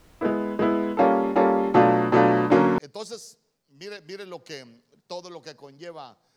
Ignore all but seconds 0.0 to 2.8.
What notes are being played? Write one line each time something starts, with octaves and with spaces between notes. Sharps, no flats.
G#3 B3 E4
G#3 B3 E4
G3 A#3 C#4 F4 A4
G3 A#3 C#4 F4 A4
B2 F#3 A3 D4 F4
B2 F#3 A3 D4 F4
D3 F#3 A#3 C#4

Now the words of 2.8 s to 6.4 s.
Entonces, mire, mire lo que, todo lo que conlleva,